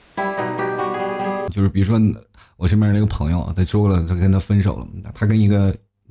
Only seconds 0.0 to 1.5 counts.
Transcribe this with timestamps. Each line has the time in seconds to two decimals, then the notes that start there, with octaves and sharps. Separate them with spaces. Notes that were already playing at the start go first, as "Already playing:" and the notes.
0.17 G3 E4
0.37 B2 D#4
0.58 B2 G4
0.78 G3 F#4
0.94 G#4
0.99 G3
1.09 G#4
1.19 G3 G#4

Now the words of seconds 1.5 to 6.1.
就是比如说我身边那个朋友，他说了，他跟他分手了，他跟一个